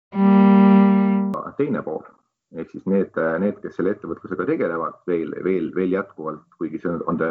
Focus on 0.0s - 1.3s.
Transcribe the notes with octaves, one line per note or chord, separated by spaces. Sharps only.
G3 A#3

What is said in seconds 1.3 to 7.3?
teine pool ehk siis need, need, kes selle ettevõtlusega tegelevad veel, veel, veel jätkuvalt, kuigi see on,